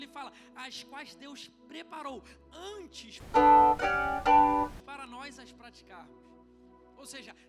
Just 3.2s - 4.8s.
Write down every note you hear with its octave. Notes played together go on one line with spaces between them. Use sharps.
B3 D4 A4
C#4 G4 D5 F#5
D4 G4 B4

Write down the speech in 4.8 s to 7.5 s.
para nós as praticarmos. Ou seja,